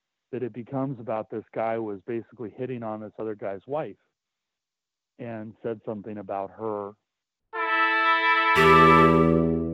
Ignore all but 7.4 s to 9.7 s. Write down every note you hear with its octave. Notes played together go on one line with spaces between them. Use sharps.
E4 A4
E2 G4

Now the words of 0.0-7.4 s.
that it becomes about this guy was basically hitting on this other guy's wife and said something about her